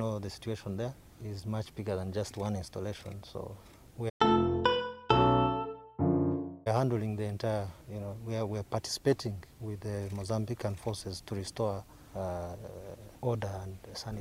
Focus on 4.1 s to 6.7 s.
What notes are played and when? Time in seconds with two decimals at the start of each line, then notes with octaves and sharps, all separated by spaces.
4.21 F1 F2 F3 A3 F4 A4
4.66 B4
5.10 B1 B2 F#3 C#4 A4
5.99 F#2 D3 F3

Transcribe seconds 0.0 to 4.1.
know the situation there is much bigger than just one installation. So we